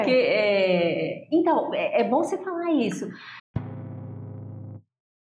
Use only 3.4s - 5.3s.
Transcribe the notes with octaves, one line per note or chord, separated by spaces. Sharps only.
G#2 C3 E3 B3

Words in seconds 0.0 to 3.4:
Porque, é... Então, é, é bom você falar isso